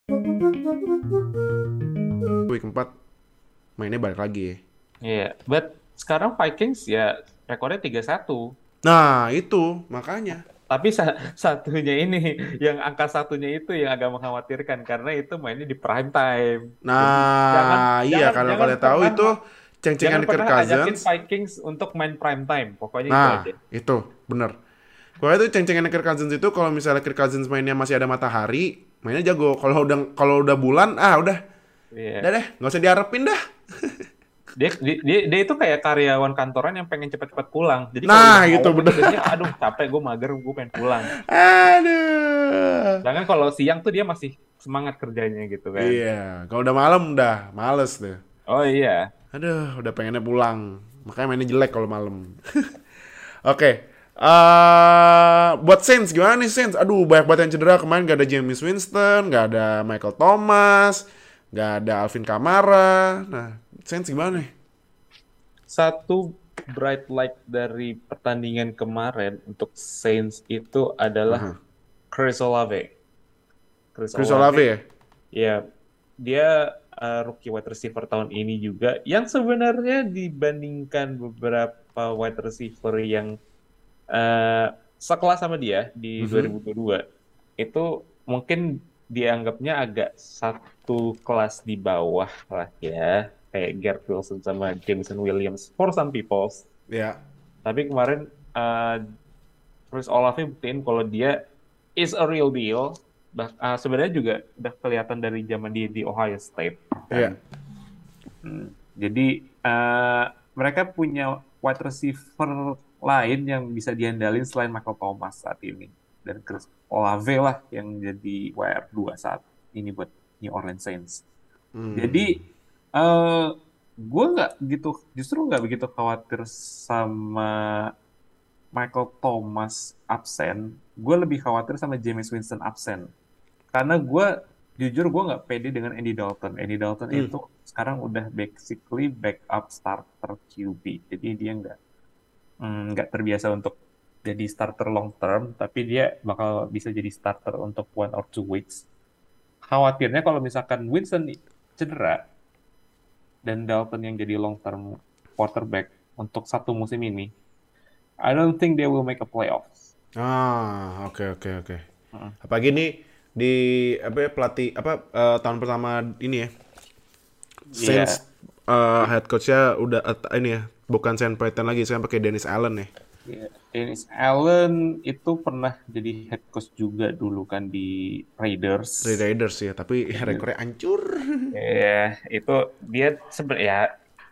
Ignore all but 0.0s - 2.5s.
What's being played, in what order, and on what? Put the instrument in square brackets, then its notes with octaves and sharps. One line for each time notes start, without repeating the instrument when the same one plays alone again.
[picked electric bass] G#3 [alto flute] C#4
[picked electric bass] G#3 [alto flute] D#4
[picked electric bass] F3 [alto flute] F4
[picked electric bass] C#4
[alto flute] D#4
[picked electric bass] C#4
[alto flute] G4
[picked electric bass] C4 [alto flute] F4
[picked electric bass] A#2
[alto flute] G4
[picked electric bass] A#2
[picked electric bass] A#2 [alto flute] A#4
[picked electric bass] A#2
A#2
D#3
G#3
G#2
[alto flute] A#4
[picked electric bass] G#3 [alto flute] G#4